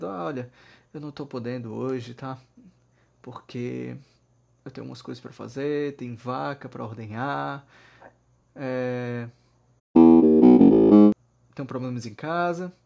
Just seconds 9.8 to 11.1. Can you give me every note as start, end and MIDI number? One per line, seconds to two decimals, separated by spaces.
9.95 10.19 40
10.21 10.37 39
10.41 10.55 35
10.58 10.69 30
10.71 10.87 33
10.91 11.07 44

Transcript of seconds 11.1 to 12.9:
problemas em casa,